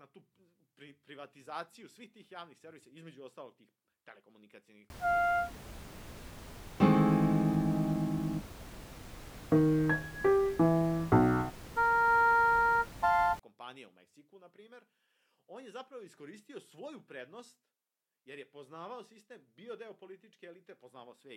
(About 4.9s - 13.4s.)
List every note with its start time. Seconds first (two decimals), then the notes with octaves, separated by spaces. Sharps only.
5.02 F5
6.80 D#3 E3 G#3 A3 C4
9.52 D#3
9.89 G#6
10.24 G4
10.59 E3
11.12 B1
11.77 A#4
13.03 F5 A5 C6